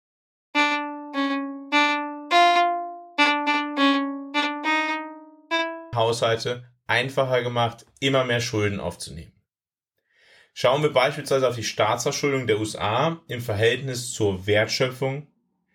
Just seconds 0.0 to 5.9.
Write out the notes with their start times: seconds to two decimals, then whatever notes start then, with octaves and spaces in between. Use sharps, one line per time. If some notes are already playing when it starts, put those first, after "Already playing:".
0.55 D4
1.14 C#4
1.72 D4
2.31 F4
3.18 D4
3.47 D4
3.77 C#4
4.34 D4
4.64 D#4
5.51 E4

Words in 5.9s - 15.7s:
Haushalte einfacher gemacht, immer mehr Schulden aufzunehmen. Schauen wir beispielsweise auf die Staatsverschuldung der USA im Verhältnis zur Wertschöpfung,